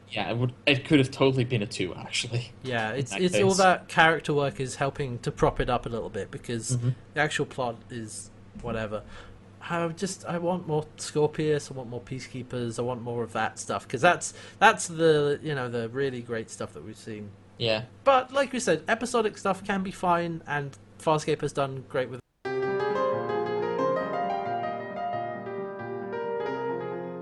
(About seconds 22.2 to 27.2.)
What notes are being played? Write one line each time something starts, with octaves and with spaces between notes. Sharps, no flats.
C3 G4
G4
G3
G#4
G3
C5
A#2
G#4
F3
G#4
F3
A#4
C#3 C5
G3 D#5
F5
G3
G5
A#2 F5
G3 D#5
D#5
G3
F5
A#2 D#5
G3
G4
G3
A#2 G4
G3
A#4
G3
G#4
C3 A#4
F3
G#4
F3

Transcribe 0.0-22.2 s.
Yeah, it would. It could have totally been a two, actually. Yeah, it's it's all that character work is helping to prop it up a little bit because Mhm. the actual plot is whatever. I just I want more Scorpius. I want more Peacekeepers. I want more of that stuff because that's that's the you know the really great stuff that we've seen. Yeah. But like we said, episodic stuff can be fine, and Farscape has done great with